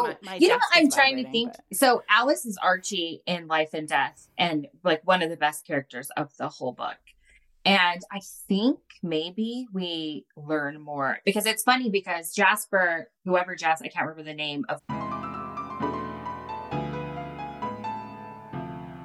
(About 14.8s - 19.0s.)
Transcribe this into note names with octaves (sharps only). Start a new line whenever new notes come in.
E2 C3 E3 G#3 B5
C6
D6
E6
E6
D6
C6
E2 B2 A3 D4 B5
C6
B5
A5
D2 D3 F3 B3 G#5
B4
F5
G#5
A2 G#3 B3 B5
A5
D2 C3 F3